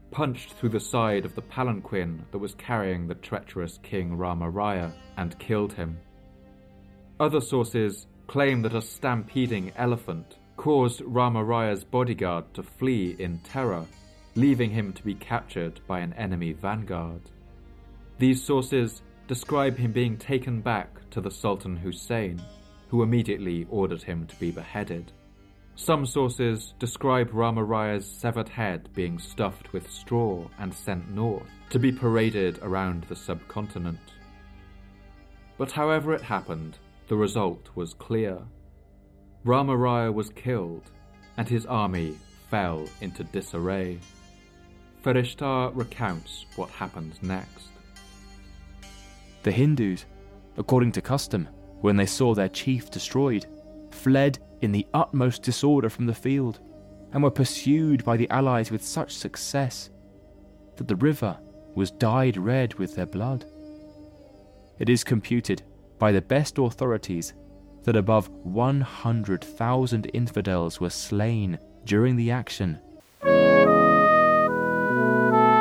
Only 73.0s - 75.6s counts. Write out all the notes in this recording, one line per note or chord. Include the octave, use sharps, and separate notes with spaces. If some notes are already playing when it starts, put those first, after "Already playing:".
E2 C#3 G#3 C#5
D#5
E2 B2 G#3
B4
B2 A3
A4